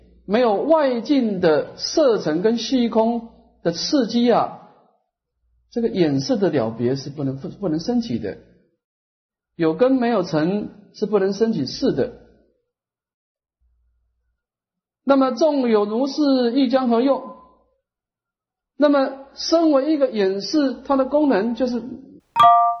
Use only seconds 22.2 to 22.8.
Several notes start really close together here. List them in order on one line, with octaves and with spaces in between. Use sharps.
A#5 D6 F5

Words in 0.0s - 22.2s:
没有外境的色尘跟虚空的刺激啊，这个眼色的了别是不能不不能升起的。有根没有尘是不能升起事的。那么纵有如是，亦将何用？那么，身为一个演示，它的功能就是